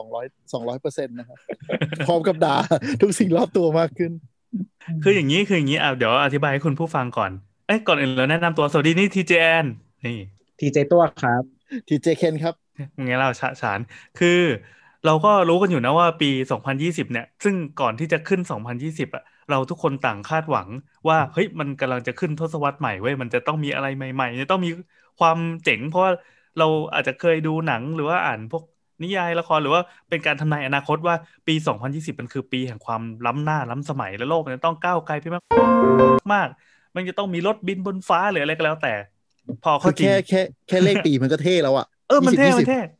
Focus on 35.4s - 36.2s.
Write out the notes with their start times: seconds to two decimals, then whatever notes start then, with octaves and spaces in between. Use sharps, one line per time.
35.51 A#4
35.57 A#3 C5
35.82 C3
35.99 C5